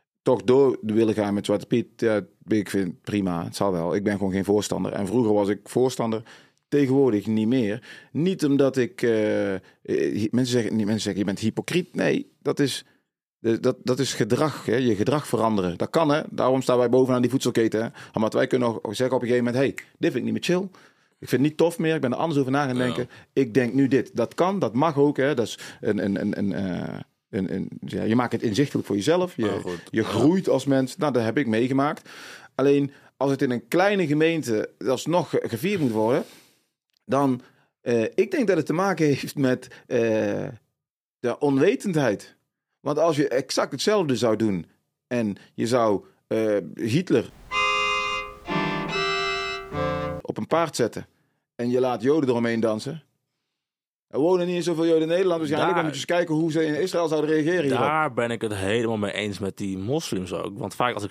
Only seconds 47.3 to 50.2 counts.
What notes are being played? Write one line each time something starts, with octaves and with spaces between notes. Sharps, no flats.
G#4 C5 C6 D6 D#6 F6
D#3 E3 G3 B3 D4 F4
G4 F5 E6 F#6
F2 D3 C5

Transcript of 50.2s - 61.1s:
op een paard zetten en je laat Joden eromheen dansen, Er wonen niet zoveel Joden in Nederland. Waarschijnlijk Daar- dan moet je eens kijken hoe ze in Israël zouden reageren hierop. Daar ben ik het helemaal mee eens met die moslims ook. Want vaak als ik